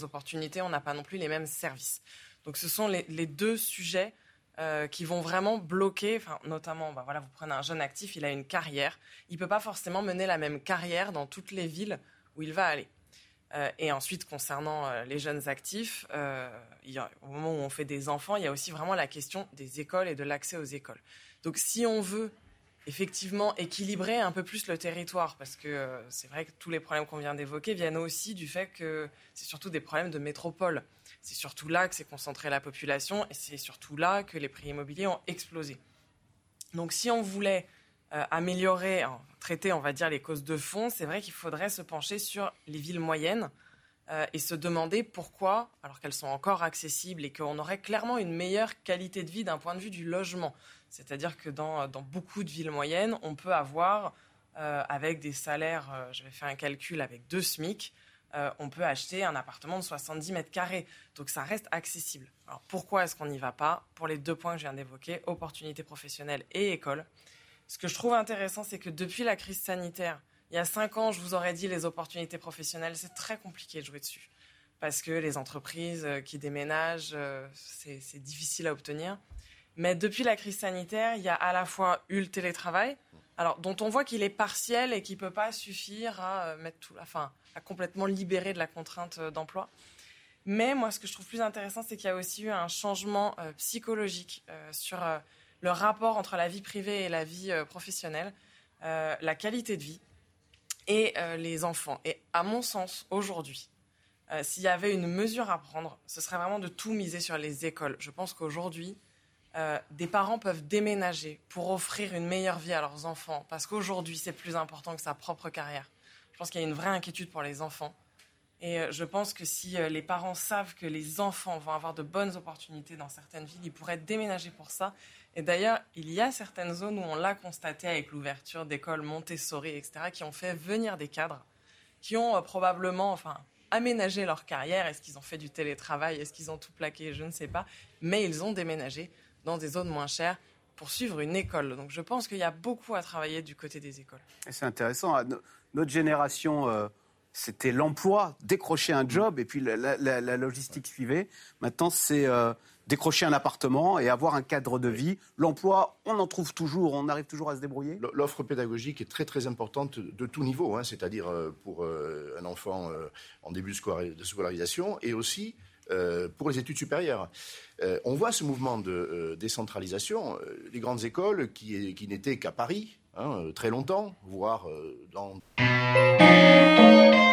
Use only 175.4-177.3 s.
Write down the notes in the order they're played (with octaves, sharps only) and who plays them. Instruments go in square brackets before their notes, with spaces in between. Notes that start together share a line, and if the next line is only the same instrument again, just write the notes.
[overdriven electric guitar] B2
[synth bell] C5 E7
[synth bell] F3 G#5 C#7 [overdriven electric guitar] D4 C#5 [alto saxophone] D#4
[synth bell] A3 B4 F5 [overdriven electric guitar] C#5
[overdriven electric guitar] C5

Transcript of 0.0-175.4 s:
opportunités, on n'a pas non plus les mêmes services. Donc, ce sont les, deux sujets euh, qui vont vraiment bloquer, enfin, notamment, bah voilà, vous prenez un jeune actif, il a une carrière, il ne peut pas forcément mener la même carrière dans toutes les villes il va aller. Euh, et ensuite, concernant euh, les jeunes actifs, euh, au moment où on fait des enfants, il y a aussi vraiment la question des écoles et de l'accès aux écoles. Donc, si on veut effectivement équilibrer un peu plus le territoire, parce que c'est vrai que tous les problèmes qu'on vient d'évoquer viennent aussi du fait que c'est surtout des problèmes de métropole. C'est surtout là que s'est concentrée la population et c'est surtout là que les prix immobiliers ont explosé. Donc, si on voulait euh, améliorer, traiter, on va dire, les causes de fond, c'est vrai qu'il faudrait se pencher sur les villes moyennes euh, et se demander pourquoi, alors qu'elles sont encore accessibles et qu'on aurait clairement une meilleure qualité de vie d'un point de vue du logement. C'est-à-dire que dans, beaucoup de villes moyennes, on peut avoir, euh, avec des salaires, j'avais fait un calcul avec deux SMIC, on peut acheter un appartement de 70 mètres carrés. Donc ça reste accessible. Alors pourquoi est-ce qu'on n'y va pas? Pour les deux points que je viens d'évoquer, opportunités professionnelles et école. Ce que je trouve intéressant, c'est que depuis la crise sanitaire, il y a cinq ans, je vous aurais dit les opportunités professionnelles, c'est très compliqué de jouer dessus. Parce que les entreprises euh, qui déménagent, euh, c'est difficile à obtenir. Mais depuis la crise sanitaire, il y a à la fois eu le télétravail, alors dont on voit qu'il est partiel et qui ne peut pas suffire à euh, mettre tout, enfin, à complètement libérer de la contrainte d'emploi. Mais moi, ce que je trouve plus intéressant, c'est qu'il y a aussi eu un changement psychologique sur le rapport entre la vie privée et la vie euh, professionnelle. la qualité de vie et les enfants. Et à mon sens, aujourd'hui, s'il y avait une mesure à prendre, ce serait vraiment de tout miser sur les écoles. Je pense qu'aujourd'hui, des parents peuvent déménager pour offrir une meilleure vie à leurs enfants, parce qu'aujourd'hui, c'est plus important que sa propre carrière. Je pense qu'il y a une vraie inquiétude pour les enfants. Et euh, je pense que si euh, les parents savent que les enfants vont avoir de bonnes opportunités dans certaines villes, ils pourraient déménager pour ça. Et d'ailleurs, il y a certaines zones où on l'a constaté avec l'ouverture d'écoles Montessori, etc., qui ont fait venir des cadres, qui ont euh, probablement, enfin, aménagé leur carrière. Est-ce qu'ils ont fait du télétravail? Est-ce qu'ils ont tout plaqué? Je ne sais pas. Mais ils ont déménagé dans des zones moins chères pour suivre une école. Donc je pense qu'il y a beaucoup à travailler du côté des écoles. C'est intéressant. Notre génération c'était l'emploi, décrocher un job, et puis la, logistique suivait. Maintenant, c'est euh, décrocher un appartement et avoir un cadre de vie. L'emploi, on en trouve toujours, on arrive toujours à se débrouiller. L'offre pédagogique est très très importante de tout niveau, hein, c'est-à-dire euh, pour euh, un enfant en début de scolarisation et aussi pour les études supérieures. on voit ce mouvement de décentralisation. Les grandes écoles qui, qui n'étaient qu'à Paris, Hein, euh, très longtemps, voire euh, dans